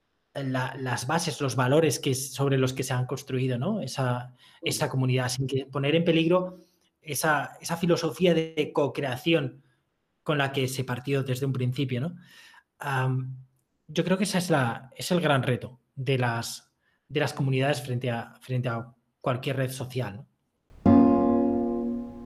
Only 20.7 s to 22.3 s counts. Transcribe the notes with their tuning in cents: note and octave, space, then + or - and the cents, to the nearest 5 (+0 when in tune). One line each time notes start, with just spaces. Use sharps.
A#3 +45 C#4 +0 F4 +0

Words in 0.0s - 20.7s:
las bases, los valores que, sobre los que se han construido, ¿no? Esa, esa comunidad, sin que poner en peligro esa, esa filosofía de co-creación con la que se partió desde un principio, ¿no? yo creo que ese es, es el gran reto de las, de las comunidades frente a, frente a cualquier red social.